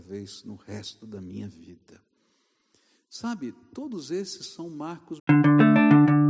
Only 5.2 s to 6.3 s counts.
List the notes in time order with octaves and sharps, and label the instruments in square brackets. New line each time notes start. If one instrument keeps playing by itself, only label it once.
[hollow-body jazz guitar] D3
D3
A3
D4
D3
D3